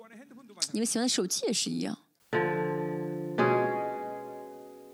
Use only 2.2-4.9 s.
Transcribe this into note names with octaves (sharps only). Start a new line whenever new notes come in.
D3 F3
B2 G#3 C#4 G#4